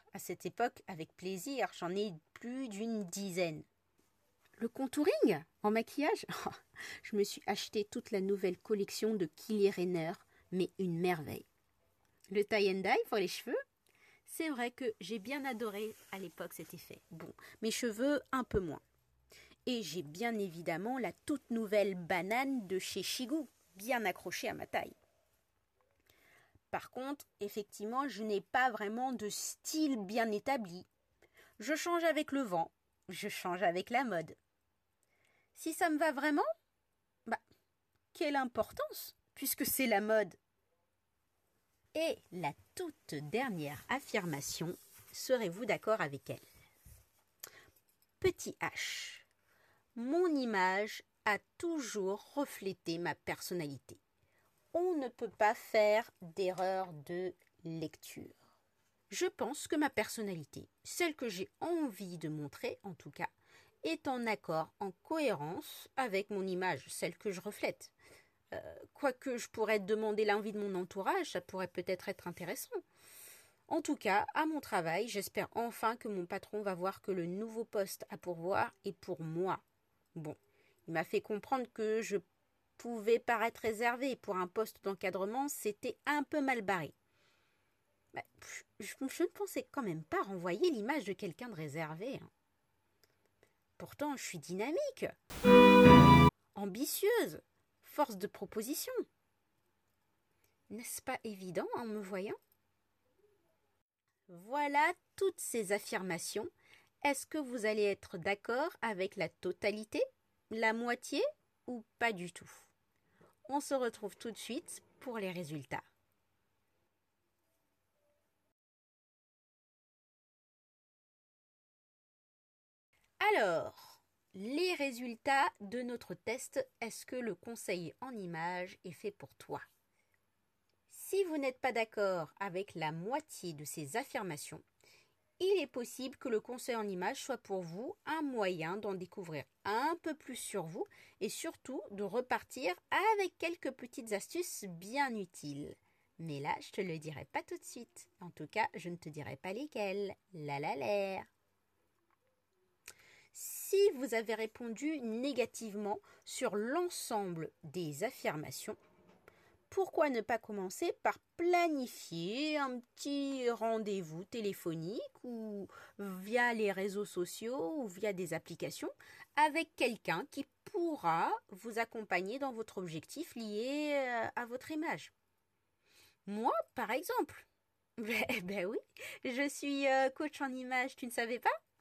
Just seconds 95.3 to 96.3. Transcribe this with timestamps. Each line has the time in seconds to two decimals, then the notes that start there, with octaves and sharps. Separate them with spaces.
95.45 G3 B3 D#4 B4
95.85 E2 C#3 B5 D6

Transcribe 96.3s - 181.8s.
ambitieuse, force de proposition. N'est-ce pas évident en me voyant? Voilà toutes ces affirmations. Est-ce que vous allez être d'accord avec la totalité, la moitié ou pas du tout? On se retrouve tout de suite pour les résultats. Alors, les résultats de notre test, est-ce que le conseil en image est fait pour toi? Si vous n'êtes pas d'accord avec la moitié de ces affirmations, il est possible que le conseil en image soit pour vous un moyen d'en découvrir un peu plus sur vous et surtout de repartir avec quelques petites astuces bien utiles. Mais là, je te le dirai pas tout de suite. En tout cas, je ne te dirai pas lesquelles. La la l'air. Si vous avez répondu négativement sur l'ensemble des affirmations, pourquoi ne pas commencer par planifier un petit rendez-vous téléphonique ou via les réseaux sociaux ou via des applications avec quelqu'un qui pourra vous accompagner dans votre objectif lié euh, à votre image? Moi, par exemple. Ben, ben oui, je suis euh, coach en image, tu ne savais pas?